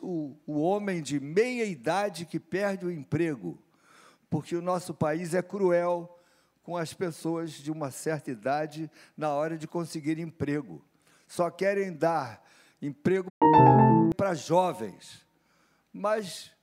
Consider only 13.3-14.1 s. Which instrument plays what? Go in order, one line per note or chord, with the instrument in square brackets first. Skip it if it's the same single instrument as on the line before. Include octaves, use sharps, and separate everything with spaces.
[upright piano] D#3 A#5
C3 A5
G#5
A3 A5
E3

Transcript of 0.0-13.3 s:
o, o homem de meia idade que perde o emprego, porque o nosso país é cruel com as pessoas de uma certa idade na hora de conseguir emprego. Só querem dar emprego